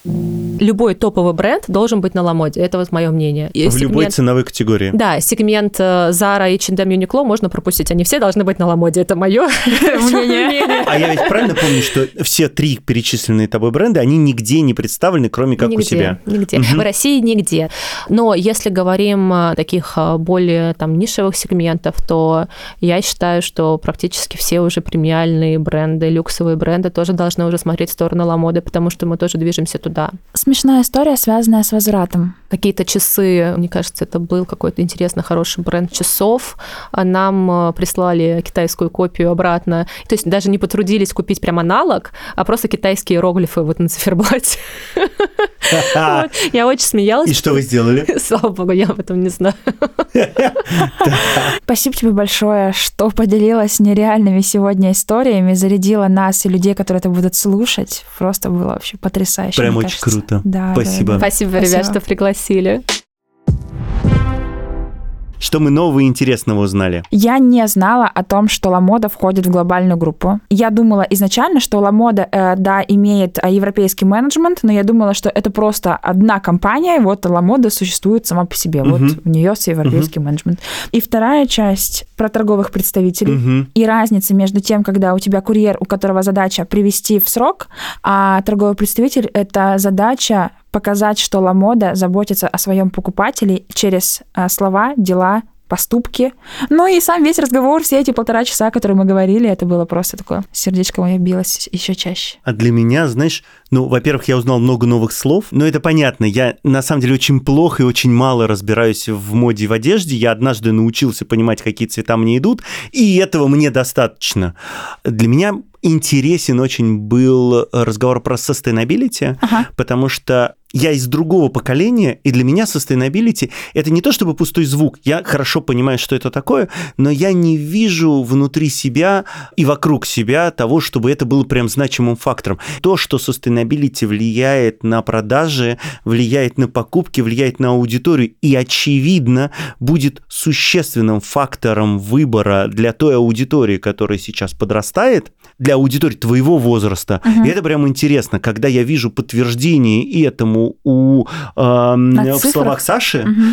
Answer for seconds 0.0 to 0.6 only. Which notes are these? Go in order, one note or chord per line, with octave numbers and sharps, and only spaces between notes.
A1 A2 F3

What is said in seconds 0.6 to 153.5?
Любой топовый бренд должен быть на Ламоде, это вот мое мнение. В сегмент... любой ценовой категории? Да, сегмент э, Zara, H&M, Uniqlo можно пропустить, они все должны быть на Ламоде, это мое мнение. А я ведь правильно помню, что все три перечисленные тобой бренды, они нигде не представлены, кроме как нигде, у себя. Нигде. Угу. В России нигде. Но если говорим о таких а, более там нишевых сегментов, то я считаю, что практически все уже премиальные бренды, люксовые бренды тоже должны уже смотреть в сторону Ламоды, потому что мы тоже движемся туда. Смешная история, связанная с возвратом. Какие-то часы, мне кажется, это был какой-то интересно хороший бренд часов. Нам а, прислали китайскую копию обратно. То есть даже не потрудились купить прям аналог, а просто китайские иероглифы вот на циферблате. Я очень смеялась. И что вы сделали? Слава богу, я об этом не знаю. Спасибо тебе большое, что поделилась нереальными сегодня историями, зарядила нас и людей, которые это будут слушать. Просто было вообще потрясающе. Прям очень круто. Да. Спасибо. Спасибо, ребят, что пригласили. Что мы нового и интересного узнали? Я не знала о том, что Ламода входит в глобальную группу. Я думала изначально, что Ламода, э, да, имеет э, европейский менеджмент, но я думала, что это просто одна компания, и вот Ламода существует сама по себе. Uh-huh. Вот у нее европейский uh-huh. менеджмент. И вторая часть про торговых представителей uh-huh. и разница между тем, когда у тебя курьер, у которого задача привести в срок, а торговый представитель— это задача показать, что Ламода заботится о своем покупателе через а, слова, дела, поступки. Ну и сам весь разговор, все эти полтора часа, которые мы говорили, это было просто такое, сердечко мое билось еще чаще. А для меня, знаешь, ну, во-первых, я узнал много новых слов, но это понятно, я на самом деле очень плохо и очень мало разбираюсь в моде и в одежде, я однажды научился понимать, какие цвета мне идут, и этого мне достаточно. Для меня интересен очень был разговор про sustainability, ага. потому что я из другого поколения, и для меня sustainability– это не то чтобы пустой звук. Я хорошо понимаю, что это такое, но я не вижу внутри себя и вокруг себя того, чтобы это было прям значимым фактором. То, что sustainability влияет на продажи, влияет на покупки, влияет на аудиторию, и, очевидно, будет существенным фактором выбора для той аудитории, которая сейчас подрастает, для аудитории твоего возраста. Угу. И это прям интересно, когда я вижу подтверждение этому у, э, в словах Саши, угу.